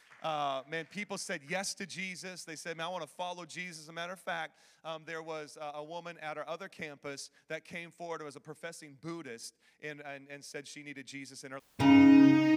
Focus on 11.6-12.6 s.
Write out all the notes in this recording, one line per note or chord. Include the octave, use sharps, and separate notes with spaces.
C#3 D#4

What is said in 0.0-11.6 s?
Uh, man, people said yes to Jesus. They said, man, I want to follow Jesus. As a matter of fact, um, there was a, woman at our other campus that came forward as a professing Buddhist and, and, and said she needed Jesus in her